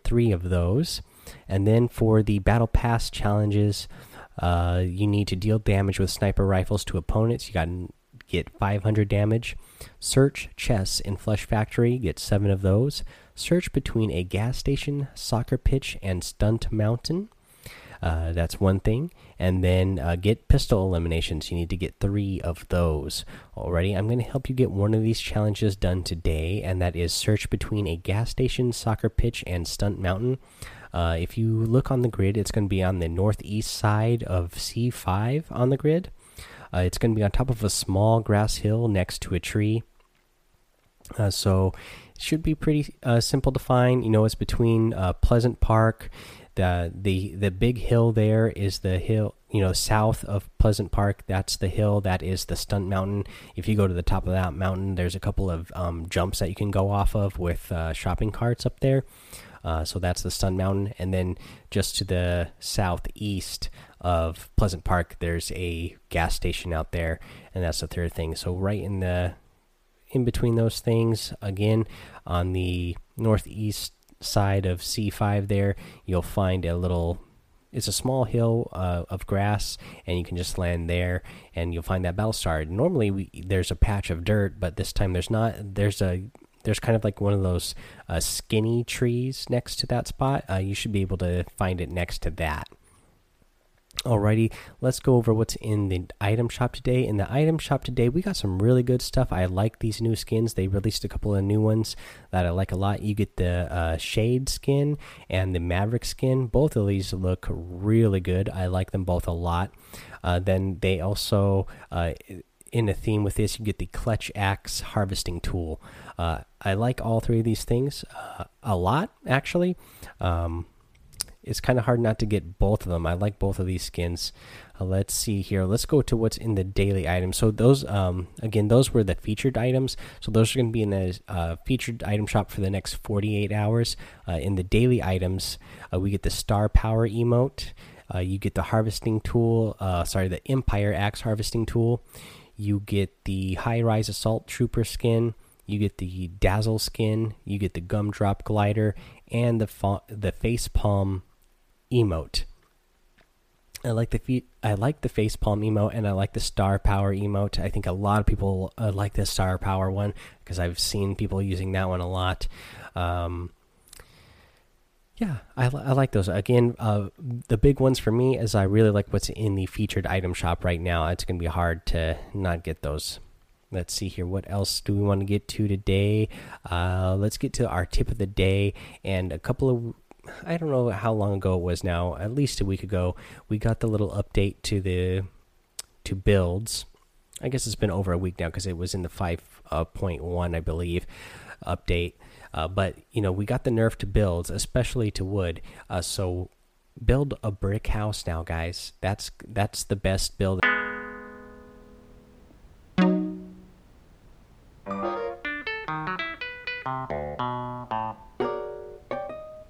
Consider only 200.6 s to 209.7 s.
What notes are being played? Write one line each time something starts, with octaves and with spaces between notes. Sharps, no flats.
G#3 B3
F#3 D#4
G2 D6
F4 C#5 G5 A#5 D#6
A#4
D4
A4
D#3
F#3
E4
B4
B4
C3
D2
B2
A2
F#4 G#4 A#4 B4 C#5 D5
C#5 D5 G5
D#5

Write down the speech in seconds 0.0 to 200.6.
three of those, and then for the Battle Pass challenges, uh, you need to deal damage with sniper rifles to opponents. You got to get 500 damage. Search chests in Flush Factory. Get seven of those. Search between a gas station, soccer pitch, and stunt mountain. Uh, that's one thing. And then uh, get pistol eliminations. You need to get three of those. Already, I'm going to help you get one of these challenges done today, and that is search between a gas station, soccer pitch, and stunt mountain. Uh, if you look on the grid, it's going to be on the northeast side of C5 on the grid. Uh, it's going to be on top of a small grass hill next to a tree. Uh, so it should be pretty simple to find. You know, it's between Pleasant Park the the the big hill there is the hill you know south of pleasant park. That's the hill that is the stunt mountain. If you go to the top of that mountain there's a couple of um, jumps that you can go off of with uh, shopping carts up there. Uh, so that's the stunt mountain. And then just to the southeast of pleasant park there's a gas station out there and that's the third thing. So right in the in between those things again on the northeast side of C5 there, you'll find a little it's a small hill uh, of grass and you can just land there and you'll find that battle star normally we, there's a patch of dirt but this time there's not there's a there's kind of like one of those uh, skinny trees next to that spot. Uh, you should be able to find it next to that Alrighty, let's go over what's in the item shop today. In the item shop today, we got some really good stuff. I like these new skins. They released a couple of new ones that I like a lot. You get the uh, Shade skin and the Maverick skin. Both of these look really good. I like them both a lot. Uh, then they also, uh, in a theme with this, you get the Clutch Axe harvesting tool. Uh, I like all three of these things uh, a lot, actually. Um, it's kind of hard not to get both of them. I like both of these skins. Uh, let's see here. Let's go to what's in the daily items. So those, um, again, those were the featured items. So those are going to be in the uh, featured item shop for the next 48 hours. Uh, in the daily items, uh, we get the star power emote. Uh, you get the harvesting tool. Uh, sorry, the Empire Axe harvesting tool. You get the high rise assault trooper skin. You get the dazzle skin. You get the gumdrop glider and the the face palm emote. I like the feet. I like the face palm emote, and I like the star power emote. I think a lot of people uh, like the star power one because I've seen people using that one a lot. Um, yeah, I, I like those. Again, uh, the big ones for me is I really like what's in the featured item shop right now. It's going to be hard to not get those. Let's see here. What else do we want to get to today? Uh, let's get to our tip of the day and a couple of I don't know how long ago it was now, at least a week ago, we got the little update to the to builds. I guess it's been over a week now because it was in the 5.1, I believe, update. Uh, but you know, we got the nerf to builds, especially to wood. Uh, so build a brick house now, guys. That's that's the best build